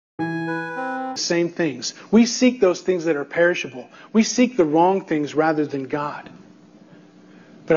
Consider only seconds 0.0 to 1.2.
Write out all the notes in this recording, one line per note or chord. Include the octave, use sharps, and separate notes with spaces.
E3 G#5
B4
C4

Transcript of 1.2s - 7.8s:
same things. We seek those things that are perishable. We seek the wrong things rather than God. But